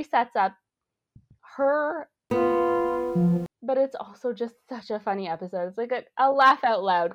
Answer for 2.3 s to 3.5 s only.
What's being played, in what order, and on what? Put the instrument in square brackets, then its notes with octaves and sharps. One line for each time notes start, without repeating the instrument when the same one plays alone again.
[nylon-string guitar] B3 [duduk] F4
[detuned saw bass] F3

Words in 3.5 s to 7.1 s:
but it's also just such a funny episode it's like a, a laugh out loud